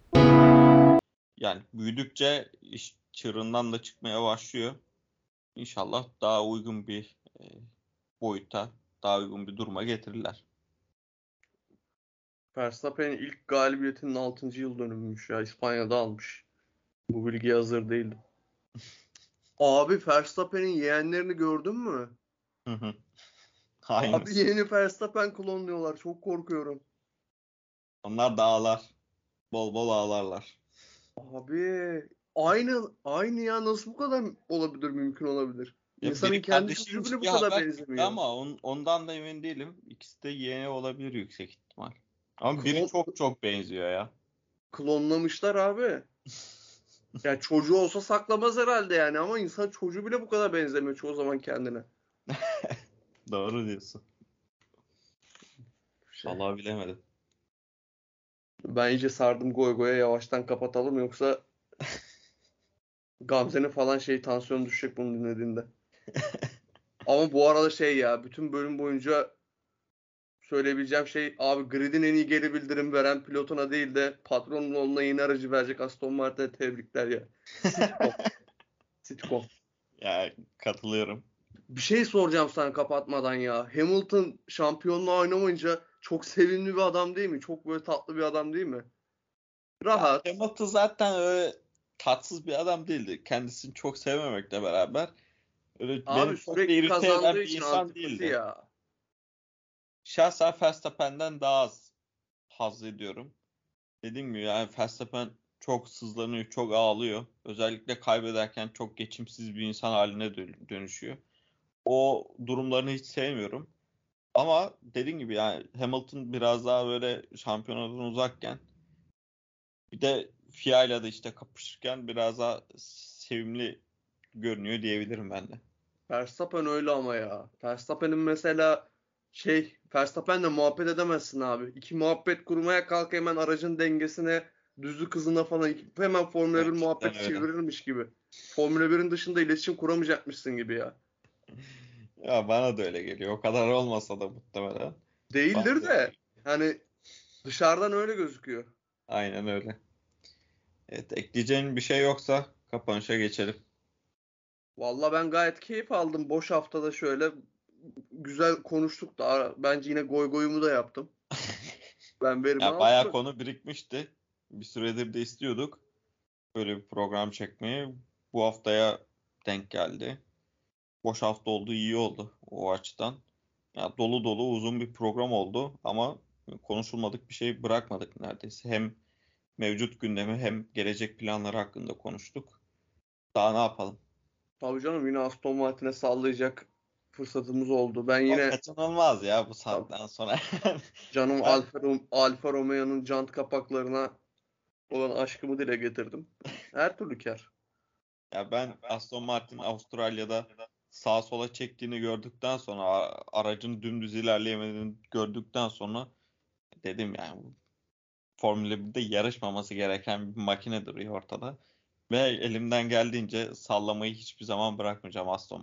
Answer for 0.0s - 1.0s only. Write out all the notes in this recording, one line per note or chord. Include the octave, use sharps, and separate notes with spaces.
C#3 B3 E4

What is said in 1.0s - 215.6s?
Yani büyüdükçe iş çığırından da çıkmaya başlıyor. İnşallah daha uygun bir e, boyuta, daha uygun bir duruma getirirler. Verstappen'in ilk galibiyetinin 6. yıl dönümüymüş ya. İspanya'da almış. Bu bilgiye hazır değildim. Abi Verstappen'in yeğenlerini gördün mü? Hı hı. Abi yeni Verstappen klonluyorlar. Çok korkuyorum. Onlar da ağlar. Bol bol ağlarlar. Abi aynı aynı ya nasıl bu kadar olabilir mümkün olabilir? Ya İnsanın kendi çocuğu bile bu kadar benzemiyor. Ama on, ondan da emin değilim. İkisi de yeğeni olabilir yüksek ihtimal. Ama Klon... biri çok çok benziyor ya. Klonlamışlar abi. yani çocuğu olsa saklamaz herhalde yani ama insan çocuğu bile bu kadar benzemiyor çoğu zaman kendine. Doğru diyorsun. Şey. Allah bilemedim. Ben iyice sardım goy goya yavaştan kapatalım yoksa Gamze'nin falan şey tansiyonu düşecek bunu dinlediğinde. Ama bu arada şey ya bütün bölüm boyunca söyleyebileceğim şey abi gridin en iyi geri bildirim veren pilotuna değil de patronun onunla yeni aracı verecek Aston Martin'e tebrikler ya. Sitcom. Sitcom. Ya katılıyorum. Bir şey soracağım sana kapatmadan ya. Hamilton şampiyonluğa oynamayınca çok sevimli bir adam değil mi? Çok böyle tatlı bir adam değil mi? Rahat. Ya Hamilton zaten öyle tatsız bir adam değildi. Kendisini çok sevmemekle beraber öyle Abi benim sürekli kazandığı için insan değildi. ya. Şahsen Verstappen'den daha az haz ediyorum. Dediğim gibi yani Verstappen çok sızlanıyor, çok ağlıyor. Özellikle kaybederken çok geçimsiz bir insan haline dönüşüyor. O durumlarını hiç sevmiyorum. Ama dediğim gibi yani Hamilton biraz daha böyle şampiyonadan uzakken bir de FIA ile de işte kapışırken biraz daha sevimli görünüyor diyebilirim ben de. Verstappen öyle ama ya. Verstappen'in mesela şey Verstappen'le muhabbet edemezsin abi. İki muhabbet kurmaya kalk hemen aracın dengesine düzlük hızına falan hemen Formula 1 muhabbet çevirirmiş gibi. Formula 1'in dışında iletişim kuramayacakmışsın gibi ya. Ya bana da öyle geliyor. O kadar olmasa da muhtemelen. Değildir de hani dışarıdan öyle gözüküyor. Aynen öyle. Evet ekleyeceğin bir şey yoksa kapanışa geçelim. Valla ben gayet keyif aldım. Boş haftada şöyle güzel konuştuk da bence yine goy goyumu da yaptım. ben verimi ya Bayağı konu birikmişti. Bir süredir de istiyorduk. Böyle bir program çekmeyi. Bu haftaya denk geldi. Boş hafta oldu iyi oldu o açıdan. Ya dolu dolu uzun bir program oldu ama konuşulmadık bir şey bırakmadık neredeyse. Hem mevcut gündemi hem gelecek planları hakkında konuştuk. Daha ne yapalım? Tabii canım yine Aston Martin'e sallayacak fırsatımız oldu. Ben yine o kaçınılmaz ya bu saatten sonra. canım Alfa, Alfa Romeo'nun jant kapaklarına olan aşkımı dile getirdim. Her türlü kar. Ya ben Aston Martin Avustralya'da sağa sola çektiğini gördükten sonra aracın dümdüz ilerleyemediğini gördükten sonra dedim yani Formula 1'de yarışmaması gereken bir makine duruyor ortada. Ve elimden geldiğince sallamayı hiçbir zaman bırakmayacağım Aston